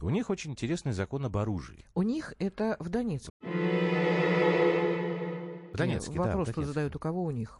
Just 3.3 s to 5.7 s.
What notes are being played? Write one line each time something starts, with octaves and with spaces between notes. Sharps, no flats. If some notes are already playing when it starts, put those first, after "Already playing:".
D#3 F3 F#3 A4 B4